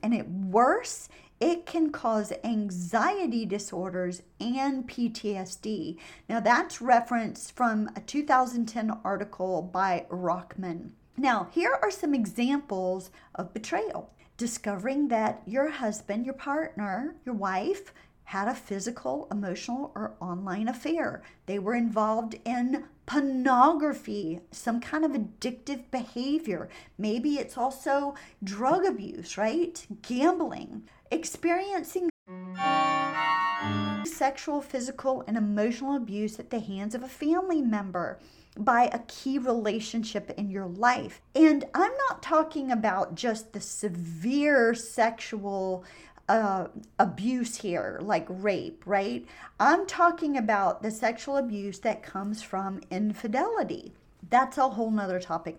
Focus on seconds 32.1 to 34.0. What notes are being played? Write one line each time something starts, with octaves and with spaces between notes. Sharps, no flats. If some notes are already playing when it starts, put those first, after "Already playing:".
F#3
D#3 C#4 G5 C#6 F6 A6
F5 A#5 C#6 E6 F#6
G#2 D3 D4 G4 G#6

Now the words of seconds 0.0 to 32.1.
and at worse, it can cause anxiety disorders and PTSD. Now, that's referenced from a 2010 article by Rockman. Now, here are some examples of betrayal discovering that your husband, your partner, your wife, had a physical, emotional, or online affair. They were involved in pornography, some kind of addictive behavior. Maybe it's also drug abuse, right? Gambling. Experiencing